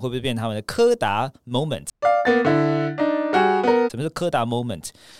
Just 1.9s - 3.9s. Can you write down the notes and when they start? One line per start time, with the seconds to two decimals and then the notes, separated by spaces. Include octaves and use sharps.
2.02 D5 F5
2.25 A#3 B3 A6
2.45 D3 E4
2.98 D4 D#4
3.33 G3 F#4 G#4
3.63 B3 A#4